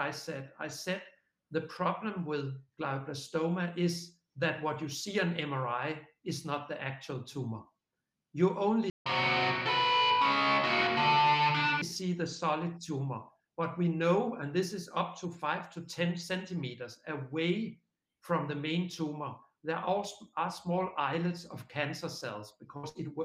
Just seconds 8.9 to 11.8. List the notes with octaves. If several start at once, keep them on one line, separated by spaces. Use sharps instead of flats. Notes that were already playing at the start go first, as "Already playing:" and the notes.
C3 F#4
A4 B4
G#3 C#4
A#3 F#4
D3
D4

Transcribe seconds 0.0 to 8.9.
I said, I said the problem with glioblastoma is that what you see on MRI is not the actual tumor. You only